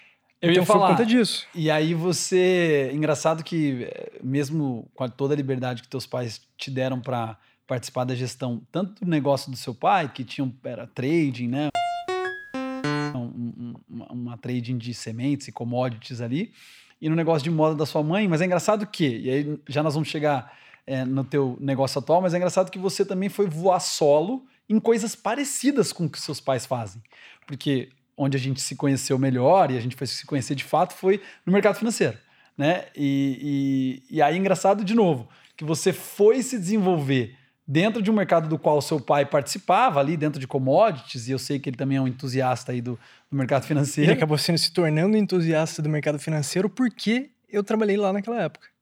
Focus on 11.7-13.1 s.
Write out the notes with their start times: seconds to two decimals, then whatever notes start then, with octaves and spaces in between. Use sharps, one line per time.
11.75 F5
12.08 F#4
12.25 G#6
12.54 C4
12.84 D3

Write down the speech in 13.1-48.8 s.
Um, um, uma trading de sementes e commodities ali, e no negócio de moda da sua mãe, mas é engraçado que, e aí já nós vamos chegar é, no teu negócio atual, mas é engraçado que você também foi voar solo em coisas parecidas com o que seus pais fazem. Porque onde a gente se conheceu melhor e a gente foi se conhecer de fato foi no mercado financeiro, né? E, e, e aí, engraçado de novo, que você foi se desenvolver dentro de um mercado do qual seu pai participava, ali dentro de commodities, e eu sei que ele também é um entusiasta aí do, do mercado financeiro. Ele acabou sendo, se tornando entusiasta do mercado financeiro porque eu trabalhei lá naquela época.